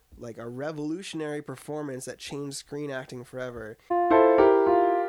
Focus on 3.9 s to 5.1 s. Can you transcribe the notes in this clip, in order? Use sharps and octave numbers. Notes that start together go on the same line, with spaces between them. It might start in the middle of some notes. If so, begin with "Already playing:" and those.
Already playing: F4
E4 A4 C5
E4 G4 A#4
F4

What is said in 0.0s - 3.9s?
like a revolutionary performance that changed screen acting forever.